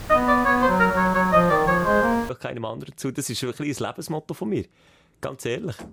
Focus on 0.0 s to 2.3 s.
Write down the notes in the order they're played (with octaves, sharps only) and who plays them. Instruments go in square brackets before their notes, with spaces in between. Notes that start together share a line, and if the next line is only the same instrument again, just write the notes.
[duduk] B3 [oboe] D#5
[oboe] D5
[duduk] B3 [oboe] C#5
[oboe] C5
[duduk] F#3
[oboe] A#4
[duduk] F#3
[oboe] C#5
[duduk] F#3 [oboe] C#5
[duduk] F3 [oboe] D#5
[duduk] D#3 [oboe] D5
[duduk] F3 [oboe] C#5
[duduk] G#3 [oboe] C5
[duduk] A#3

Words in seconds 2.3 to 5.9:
auch keinem anderen zu, das ist wirklich ein Lebensmotto von mir. Ganz ehrlich.